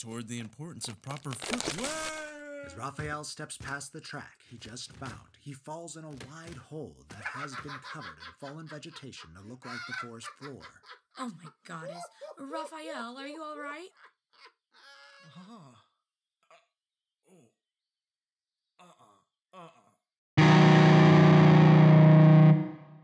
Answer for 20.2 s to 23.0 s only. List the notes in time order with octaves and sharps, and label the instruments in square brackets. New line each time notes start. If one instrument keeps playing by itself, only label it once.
[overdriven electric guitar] D#3 F#3